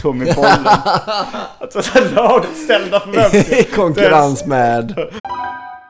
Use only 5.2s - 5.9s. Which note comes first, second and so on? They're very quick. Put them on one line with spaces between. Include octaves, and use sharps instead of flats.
G5 B5 D#6 F#5 G6